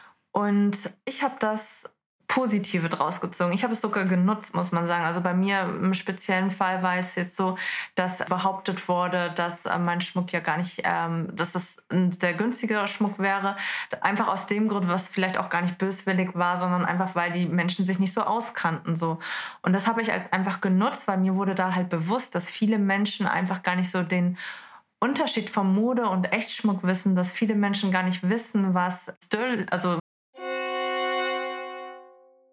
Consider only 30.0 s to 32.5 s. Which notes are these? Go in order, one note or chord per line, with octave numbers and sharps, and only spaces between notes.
C4 F#4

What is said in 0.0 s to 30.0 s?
Und ich habe das Positive draus gezogen. Ich habe es sogar genutzt, muss man sagen. Also bei mir im speziellen Fall war es jetzt so, dass behauptet wurde, dass äh, mein Schmuck ja gar nicht, ähm, dass das ein sehr günstiger Schmuck wäre. Einfach aus dem Grund, was vielleicht auch gar nicht böswillig war, sondern einfach, weil die Menschen sich nicht so auskannten. So. Und das habe ich halt einfach genutzt, weil mir wurde da halt bewusst, dass viele Menschen einfach gar nicht so den Unterschied vom Mode- und Echtschmuck wissen, dass viele Menschen gar nicht wissen, was Stöll, also